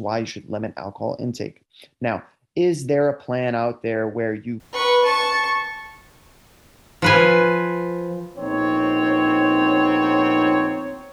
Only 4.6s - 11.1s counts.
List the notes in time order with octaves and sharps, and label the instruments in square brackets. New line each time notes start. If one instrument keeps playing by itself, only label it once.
[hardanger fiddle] B4 C#6
A5 C#6
[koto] F3 B4 G#5
[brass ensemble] A#1 B3 C4 D#4 C#5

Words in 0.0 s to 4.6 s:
why you should limit alcohol intake. Now, is there a plan out there where you